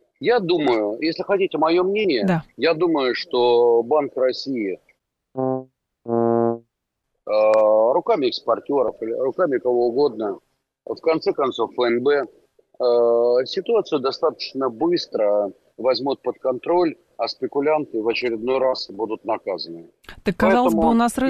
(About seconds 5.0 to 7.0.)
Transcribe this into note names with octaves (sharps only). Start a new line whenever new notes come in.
C3
A#2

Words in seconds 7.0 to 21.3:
руками экспортеров или руками кого угодно, в конце концов ФНБ, э, ситуацию достаточно быстро возьмут под контроль, а спекулянты в очередной раз будут наказаны. Так казалось Поэтому бы, у нас рынок...